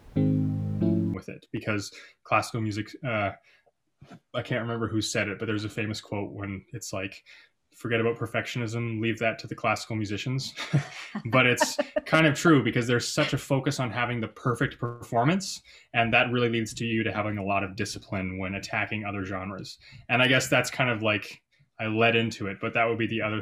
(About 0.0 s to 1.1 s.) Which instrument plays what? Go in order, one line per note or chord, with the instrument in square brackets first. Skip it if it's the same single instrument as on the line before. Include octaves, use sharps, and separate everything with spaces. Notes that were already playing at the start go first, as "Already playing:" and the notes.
[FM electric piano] G#2 D#3 G#3 C4
G#2 F3 A3 C#4 E4